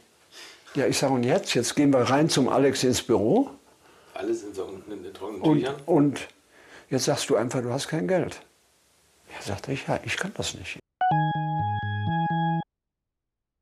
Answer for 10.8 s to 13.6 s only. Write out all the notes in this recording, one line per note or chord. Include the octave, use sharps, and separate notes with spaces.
F#5
D#3 G#5
D#3
G#2
G#2
E3
E3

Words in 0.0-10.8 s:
ja, ich sage, und jetzt? Jetzt gehen wir rein zum Alex ins Büro. Alles in so in trockenen Tüchern? Und, jetzt sagst du einfach, du hast kein Geld. Ja, sagte ich, ja, ich kann das nicht.